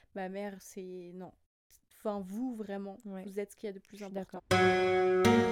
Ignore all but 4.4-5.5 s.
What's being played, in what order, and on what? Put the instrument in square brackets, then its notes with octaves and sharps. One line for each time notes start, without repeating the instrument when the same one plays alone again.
[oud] F#3
A#3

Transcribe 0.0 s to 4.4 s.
ma mère, c'est. Non. Enfin, vous, vraiment, vous êtes ce qu'il y a de plus important.